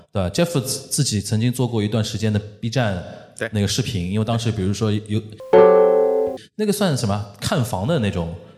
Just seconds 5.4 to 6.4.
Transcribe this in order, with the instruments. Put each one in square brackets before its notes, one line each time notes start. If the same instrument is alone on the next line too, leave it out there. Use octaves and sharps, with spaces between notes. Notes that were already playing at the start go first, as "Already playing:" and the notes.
Already playing: [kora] C5
[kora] F#3 C4 G4 [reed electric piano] A4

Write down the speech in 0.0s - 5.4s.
对吧？杰夫自己曾经做过一段时间的 B 站 那个视频，因为当时比如说有